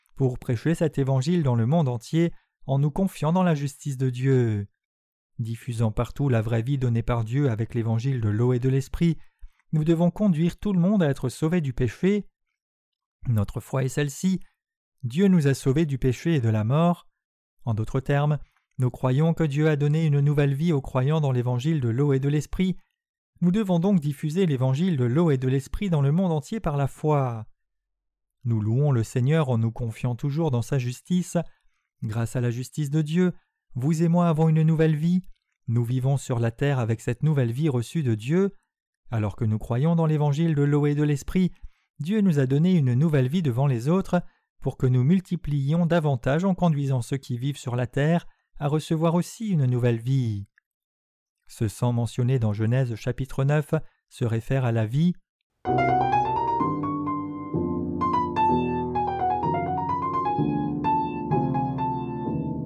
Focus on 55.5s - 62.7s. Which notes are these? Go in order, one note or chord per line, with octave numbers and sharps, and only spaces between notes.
C2 B2 F#5
F5
F#5
G5
G#5
A5
A#5
A#5
G#1 G2 D3 C6
C#6
C6
G1 F2 D3 F3
C6
B5
A5
E2 B2
G#5
G5
F#5
G#5
G#1 F#2 C#3 F3 A#5
F5
F#5
A#5
B5
C6
C6
G#5
E1 D2 D3 F3
A5
D2 C3 F3 G#5
G#5
A5
F1 D#2 C#3 E3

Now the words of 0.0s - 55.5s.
pour prêcher cet évangile dans le monde entier en nous confiant dans la justice de Dieu. Diffusant partout la vraie vie donnée par Dieu avec l'évangile de l'eau et de l'esprit, nous devons conduire tout le monde à être sauvé du péché notre foi est celle-ci. Dieu nous a sauvés du péché et de la mort. En d'autres termes, nous croyons que Dieu a donné une nouvelle vie aux croyants dans l'évangile de l'eau et de l'esprit. Nous devons donc diffuser l'évangile de l'eau et de l'esprit dans le monde entier par la foi. Nous louons le Seigneur en nous confiant toujours dans sa justice. Grâce à la justice de Dieu, vous et moi avons une nouvelle vie. Nous vivons sur la terre avec cette nouvelle vie reçue de Dieu. Alors que nous croyons dans l'évangile de l'eau et de l'esprit, Dieu nous a donné une nouvelle vie devant les autres pour que nous multipliions davantage en conduisant ceux qui vivent sur la terre à recevoir aussi une nouvelle vie. Ce sang mentionné dans Genèse chapitre 9 se réfère à la vie.